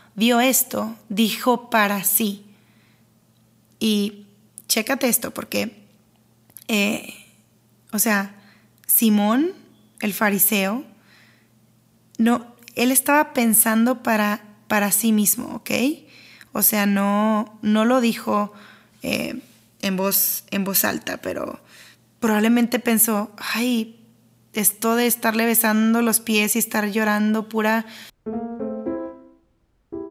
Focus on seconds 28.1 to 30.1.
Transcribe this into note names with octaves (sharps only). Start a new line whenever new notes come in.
A3
A#3
A3 C4
C4 E4
E4 G4